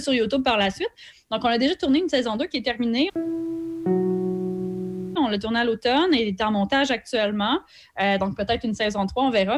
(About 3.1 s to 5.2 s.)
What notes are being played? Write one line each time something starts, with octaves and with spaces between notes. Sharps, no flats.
E4
F#3 F#4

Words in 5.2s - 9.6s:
On l'a tourné à l'automne et est en montage actuellement. Euh, donc, peut-être une saison 3, on verra.